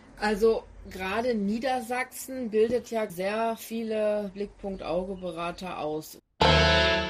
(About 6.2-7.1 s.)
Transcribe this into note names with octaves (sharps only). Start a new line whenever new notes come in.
D#2 F#3 E4 A4 C5 F5 A5